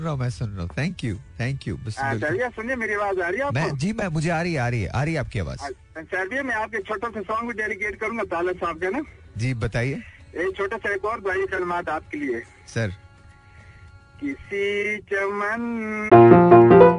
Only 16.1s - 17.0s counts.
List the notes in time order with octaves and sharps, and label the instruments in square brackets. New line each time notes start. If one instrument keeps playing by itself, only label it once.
[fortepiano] A#2 F4
F3
A#2 F4
F3 G4
B4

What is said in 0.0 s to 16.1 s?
रहा हूँ मैं सुन रहा हूँ। थैंक यू थैंक यू हाँ। चलिए सुनिए मेरी आवाज़ आ रही है मैं जी मैं मुझे आ रही है आ रही है आ रही है आपकी आवाज़। चलिए मैं आपके छोटा सा सॉन्ग भी डेडिकेट करूँगा ताला साहब का ना। जी बताइए। एक छोटा सा एक और दुआई कलमात आपके लिए। सर। किसी चमन